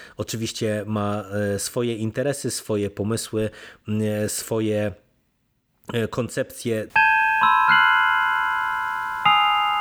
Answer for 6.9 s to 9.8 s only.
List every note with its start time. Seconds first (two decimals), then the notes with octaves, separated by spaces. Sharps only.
6.96 A5 G6 G#6 D#7 E7 G7
7.41 B5 C6 E6
7.68 F6 F#6 C7 F#7
9.25 G#5 D#6 E6 C7 F7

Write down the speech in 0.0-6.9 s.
oczywiście ma swoje interesy, swoje pomysły, swoje E, koncepcję,